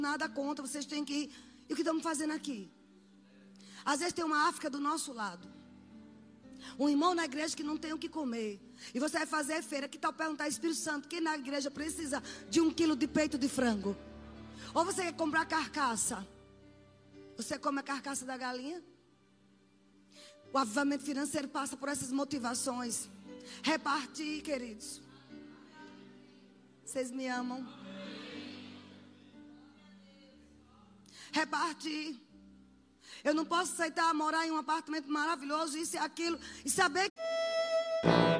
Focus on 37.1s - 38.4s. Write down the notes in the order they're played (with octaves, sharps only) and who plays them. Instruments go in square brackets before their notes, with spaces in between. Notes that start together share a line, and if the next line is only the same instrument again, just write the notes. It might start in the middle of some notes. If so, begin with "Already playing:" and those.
[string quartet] E5
[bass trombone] A#1 [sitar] E2 E3 G3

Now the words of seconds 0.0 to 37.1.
nada contra, vocês têm que ir. E o que estamos fazendo aqui? Às vezes tem uma África do nosso lado. Um irmão na igreja que não tem o que comer. E você vai fazer feira. Que tal perguntar, Espírito Santo, quem na igreja precisa de um quilo de peito de frango? Ou você quer comprar carcaça? Você come a carcaça da galinha? O avivamento financeiro passa por essas motivações. Repartir, queridos. Vocês me amam? Repartir. Eu não posso aceitar morar em um apartamento maravilhoso, isso e aquilo, e saber